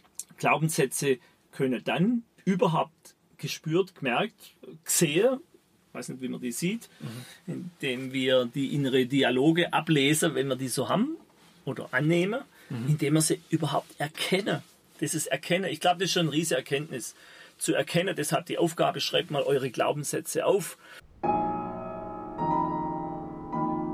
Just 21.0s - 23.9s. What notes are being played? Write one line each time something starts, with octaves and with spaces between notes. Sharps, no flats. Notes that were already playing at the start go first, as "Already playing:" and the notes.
A#1 G#2 F#3 G#5
F#1 F2 D#3 A#5
B5
A#5
F2 D#3 A#3 B5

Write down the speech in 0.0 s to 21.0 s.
Glaubenssätze können dann überhaupt gespürt, gemerkt, gesehen, weiß nicht, wie man die sieht, indem wir die innere Dialoge ablesen, wenn wir die so haben oder annehmen, indem wir sie überhaupt erkennen. Das ist Erkennen. Ich glaube, das ist schon eine riesige Erkenntnis. Zu erkennen, deshalb die Aufgabe, schreibt mal eure Glaubenssätze auf.